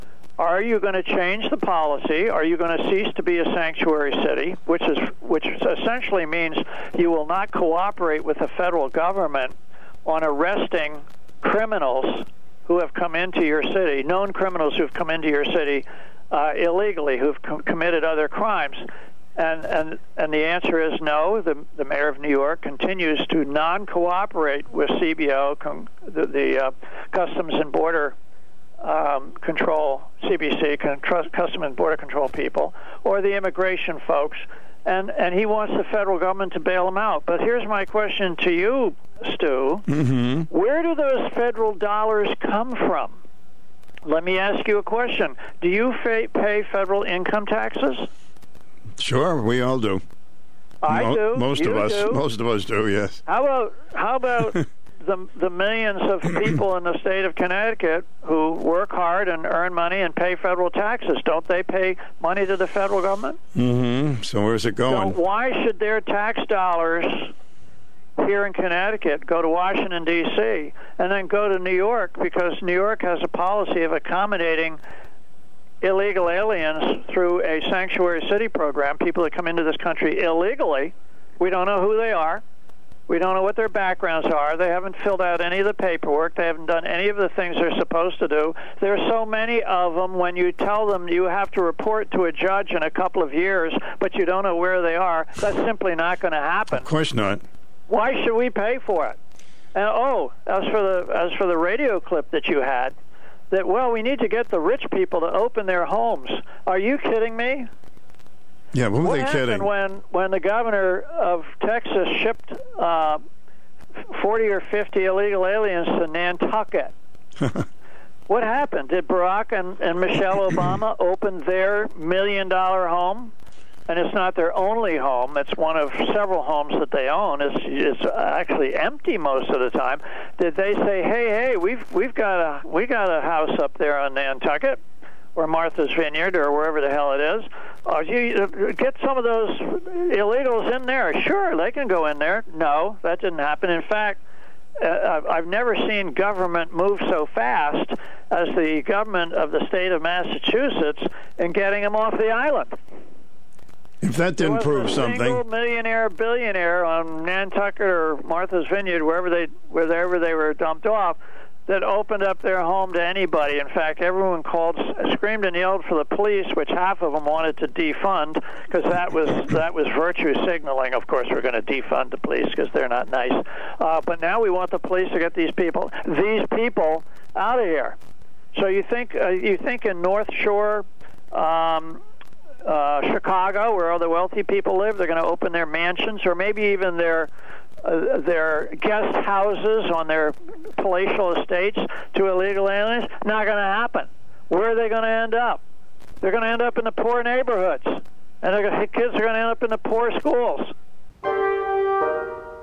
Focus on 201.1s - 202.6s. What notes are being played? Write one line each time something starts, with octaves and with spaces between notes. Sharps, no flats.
G4 A4 D5 G5 C6
G4
F#4 A#4 D#5